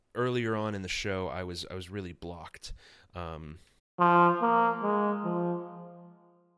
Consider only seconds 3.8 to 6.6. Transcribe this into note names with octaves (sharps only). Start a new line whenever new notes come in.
F3
A#3
G#3
F3